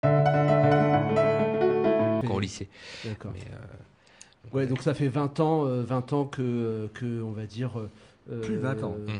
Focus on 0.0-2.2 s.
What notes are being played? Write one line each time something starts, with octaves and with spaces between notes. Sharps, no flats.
D3 E5
D3
F#5
D3
A3 E5
D3
F#5
A3
A2 F#5
A3
E5
A3
A3
A3
F#4
A3
A3 E4
A2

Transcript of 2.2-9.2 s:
encore au lycée. D'accord. Mais, euh, Ouais, donc ça fait 20 ans, euh, 20 ans que, que on va dire. euh, Plus de 20 ans. euh, Mm.